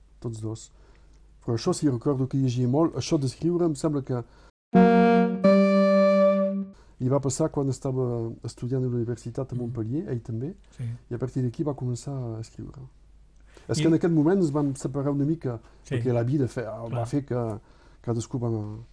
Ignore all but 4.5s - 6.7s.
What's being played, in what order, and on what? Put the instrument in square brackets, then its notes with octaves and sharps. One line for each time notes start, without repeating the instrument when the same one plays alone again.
[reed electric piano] F#3 [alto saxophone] A#3
[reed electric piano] G3 [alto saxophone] D5